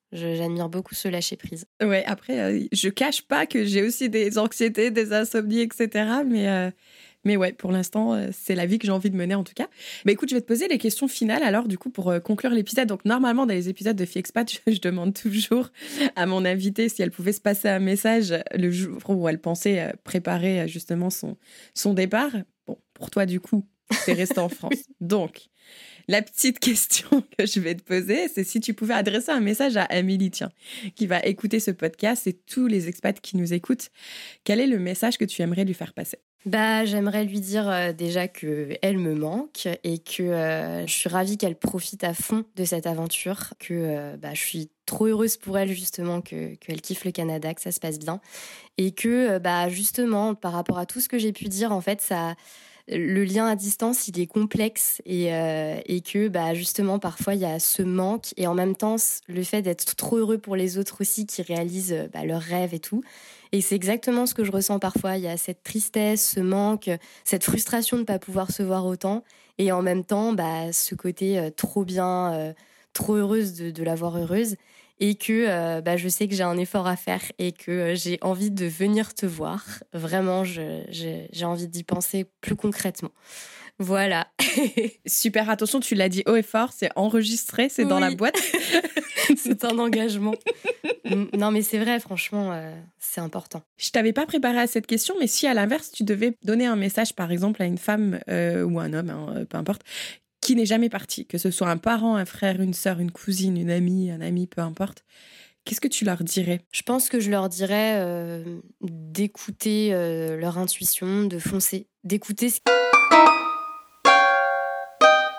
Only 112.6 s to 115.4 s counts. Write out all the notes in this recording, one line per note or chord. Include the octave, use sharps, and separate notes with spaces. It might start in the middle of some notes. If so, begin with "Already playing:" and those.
B4 F5
D6
D#4 E4 E5
D#6
C#5 F5 G5
D#5 G5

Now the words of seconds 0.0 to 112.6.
J'admire beaucoup ce lâcher prise. Ouais, après, euh, je cache pas que j'ai aussi des anxiétés, des insomnies, etc. Mais, euh, mais ouais, pour l'instant, euh, c'est la vie que j'ai envie de mener en tout cas. Mais écoute, je vais te poser les questions finales alors, du coup, pour conclure l'épisode. Donc, normalement, dans les épisodes de Fiexpat, je, je demande toujours à mon invité si elle pouvait se passer un message le jour où elle pensait préparer justement son, son départ. Bon, pour toi, du coup, c'est resté en France. Donc, la petite question que je vais te poser, c'est si tu pouvais adresser un message à Amélie, tiens, qui va écouter ce podcast et tous les expats qui nous écoutent, quel est le message que tu aimerais lui faire passer? Bah, j'aimerais lui dire euh, déjà que elle me manque et que euh, je suis ravie qu'elle profite à fond de cette aventure, que euh, bah, je suis trop heureuse pour elle justement que qu'elle kiffe le Canada, que ça se passe bien et que bah justement par rapport à tout ce que j'ai pu dire en fait ça le lien à distance, il est complexe et, et que bah, justement parfois il y a ce manque et en même temps le fait d'être trop heureux pour les autres aussi qui réalisent bah, leurs rêves et tout. Et c'est exactement ce que je ressens parfois. Il y a cette tristesse, ce manque, cette frustration de ne pas pouvoir se voir autant. Et en même temps, bah, ce côté euh, trop bien, euh, trop heureuse de, de la voir heureuse. Et que euh, bah, je sais que j'ai un effort à faire et que j'ai envie de venir te voir. Vraiment, j'ai envie d'y penser plus concrètement. Voilà. Super, attention, tu l'as dit haut et fort, c'est enregistré, c'est dans la boîte. c'est un engagement. non, mais c'est vrai, franchement, euh, c'est important. Je t'avais pas préparé à cette question, mais si à l'inverse, tu devais donner un message, par exemple, à une femme euh, ou un homme, hein, euh, peu importe, qui n'est jamais parti, que ce soit un parent, un frère, une sœur, une cousine, une amie, un ami, peu importe, Qu'est-ce que tu leur dirais? Je pense que je leur dirais euh, d'écouter euh, leur intuition, de foncer, d'écouter ce